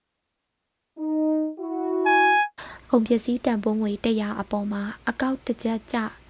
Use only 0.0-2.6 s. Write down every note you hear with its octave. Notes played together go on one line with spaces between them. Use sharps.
D#4
E4 F#4
G#5